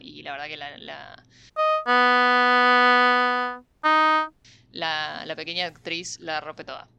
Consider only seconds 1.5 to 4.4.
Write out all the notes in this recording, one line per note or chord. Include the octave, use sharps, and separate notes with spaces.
D#5
B3
D#4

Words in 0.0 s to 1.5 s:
Y la verdad que la, la,